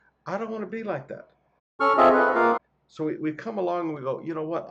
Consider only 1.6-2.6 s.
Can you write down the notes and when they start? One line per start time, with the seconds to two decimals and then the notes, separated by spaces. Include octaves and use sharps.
1.80 C#4 A4 C#6 F6
1.97 C4 F4 G#4 A4 D#5 E5
2.13 A4 B4
2.35 A#3 F4 A#4 F5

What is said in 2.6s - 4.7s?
So we, we come along and we go, you know what?